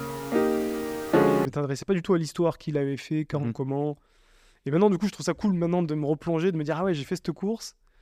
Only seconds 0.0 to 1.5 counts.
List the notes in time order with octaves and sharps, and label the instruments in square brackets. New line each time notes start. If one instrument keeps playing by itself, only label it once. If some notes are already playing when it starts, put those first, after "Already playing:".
Already playing: [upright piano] C#3 A#3
A#3 D#4 G4
D3 F3 G#3 C#4 F#4